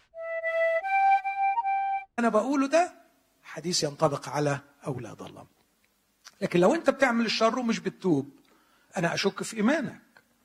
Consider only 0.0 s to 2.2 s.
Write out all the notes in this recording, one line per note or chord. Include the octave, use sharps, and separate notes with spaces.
E5
E5
G5
G5
A#5
G5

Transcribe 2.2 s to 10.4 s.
أنا بقوله ده حديث ينطبق على أولاد الله. لكن لو أنت بتعمل الشر ومش بتتوب أنا أشك في إيمانك.